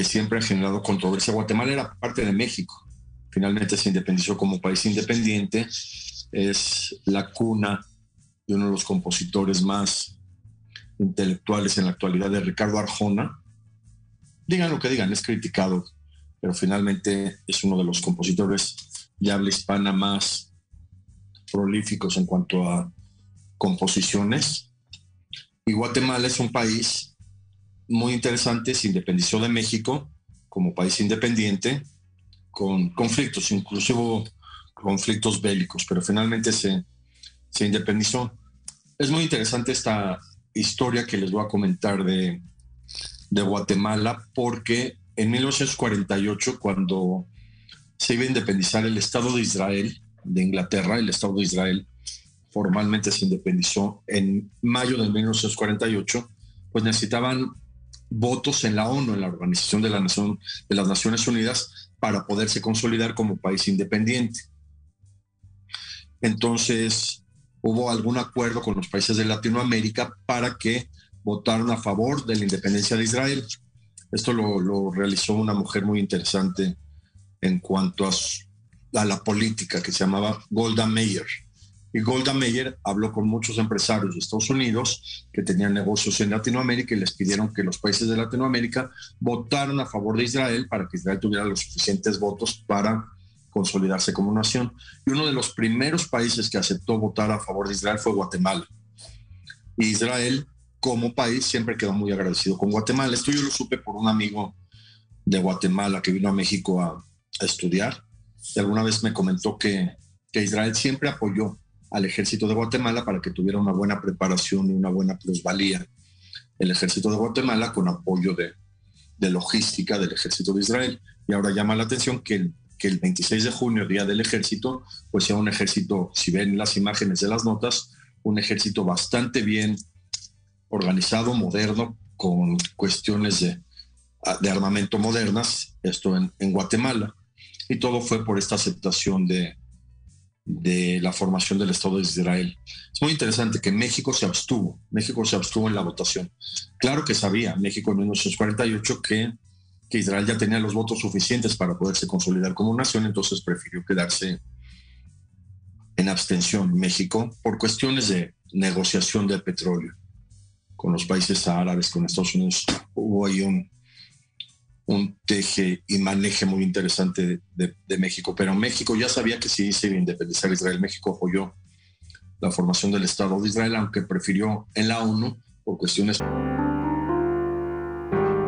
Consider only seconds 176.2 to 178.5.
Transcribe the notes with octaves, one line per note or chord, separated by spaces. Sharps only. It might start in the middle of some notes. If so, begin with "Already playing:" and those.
Already playing: D2 D3 G3 B3
C4
D4
D#4
F4
G#1 G#2 D#3 G3 G4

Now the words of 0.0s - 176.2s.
siempre ha generado controversia. Guatemala era parte de México. Finalmente se independizó como país independiente. Es la cuna de uno de los compositores más intelectuales en la actualidad de Ricardo Arjona. Digan lo que digan, es criticado, pero finalmente es uno de los compositores de habla hispana más prolíficos en cuanto a composiciones. Y Guatemala es un país muy interesante, se independizó de México como país independiente, con conflictos, incluso conflictos bélicos, pero finalmente se, se independizó. Es muy interesante esta historia que les voy a comentar de, de Guatemala, porque en 1948, cuando se iba a independizar el Estado de Israel, de Inglaterra, el Estado de Israel formalmente se independizó en mayo de 1948, pues necesitaban votos en la ONU, en la Organización de, la Nación, de las Naciones Unidas, para poderse consolidar como país independiente. Entonces, hubo algún acuerdo con los países de Latinoamérica para que votaran a favor de la independencia de Israel. Esto lo, realizó una mujer muy interesante en cuanto a, a la política que se llamaba Golda Meir. Y Golda Meir habló con muchos empresarios de Estados Unidos que tenían negocios en Latinoamérica y les pidieron que los países de Latinoamérica votaran a favor de Israel para que Israel tuviera los suficientes votos para consolidarse como nación. Y uno de los primeros países que aceptó votar a favor de Israel fue Guatemala. Israel, como país, siempre quedó muy agradecido con Guatemala. Esto yo lo supe por un amigo de Guatemala que vino a México a, estudiar. Y alguna vez me comentó que, que Israel siempre apoyó al ejército de Guatemala para que tuviera una buena preparación y una buena plusvalía. El ejército de Guatemala con apoyo de, de logística del ejército de Israel. Y ahora llama la atención que el, que el 26 de junio, día del ejército, pues sea un ejército, si ven las imágenes de las notas, un ejército bastante bien organizado, moderno, con cuestiones de, de armamento modernas, esto en, en Guatemala. Y todo fue por esta aceptación de, de la formación del Estado de Israel. Es muy interesante que México se abstuvo, México se abstuvo en la votación. Claro que sabía México en 1948 que, que Israel ya tenía los votos suficientes para poderse consolidar como nación, entonces prefirió quedarse en abstención México por cuestiones de negociación de petróleo con los países árabes, con Estados Unidos. Hubo ahí un, un teje y maneje muy interesante de, México. Pero México ya sabía que si se iba independizar Israel. México apoyó la formación del Estado de Israel, aunque prefirió en la ONU, por cuestiones